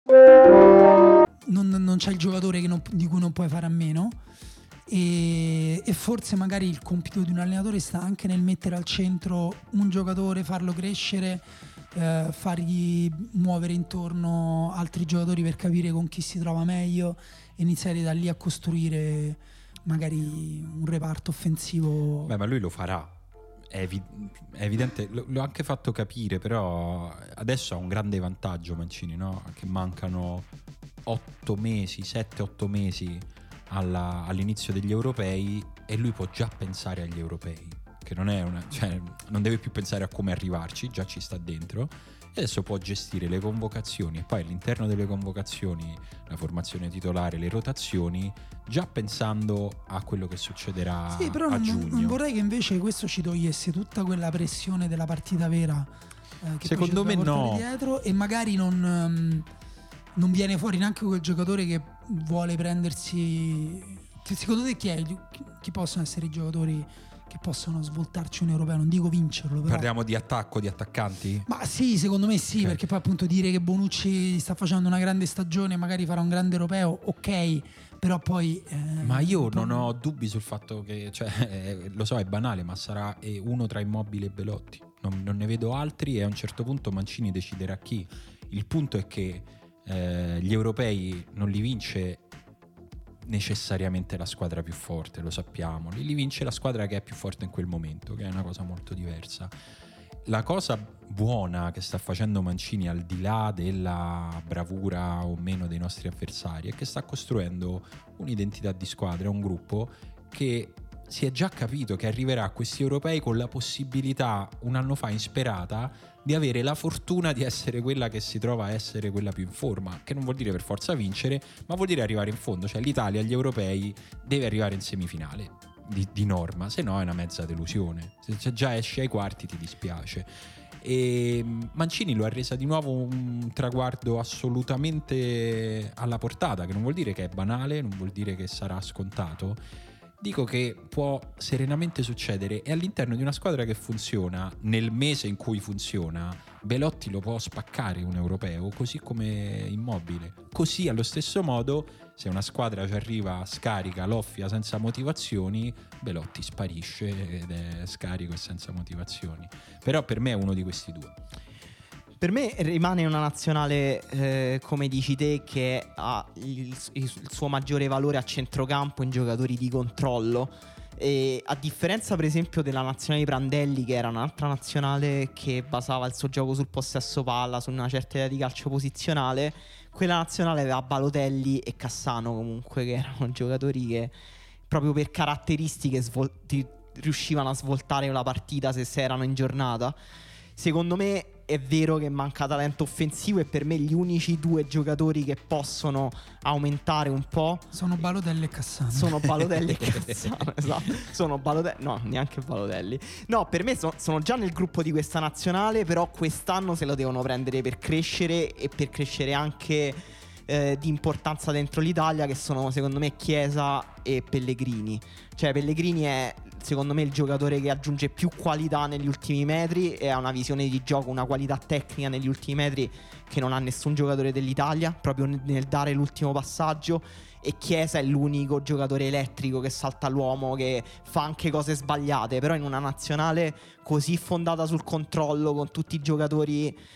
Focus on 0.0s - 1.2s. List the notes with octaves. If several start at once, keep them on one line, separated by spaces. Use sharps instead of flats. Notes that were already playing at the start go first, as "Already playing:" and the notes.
C4 C5
D#4
G3 F4
G4
D#4 G4
F4